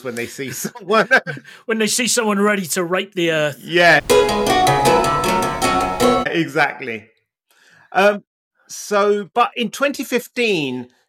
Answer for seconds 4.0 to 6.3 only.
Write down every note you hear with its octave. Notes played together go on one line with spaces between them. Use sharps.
C#4 G#4 B4
G#3
D4 F#4
C#3
F#3 A3 E4 B4
D3
F#3 A3 C#4
D3
F#3 C#4 F#4 A4
F#2
E3 B3 F#4 C#5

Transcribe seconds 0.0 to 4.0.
when they see someone. When they see someone ready to rape the earth. yeah,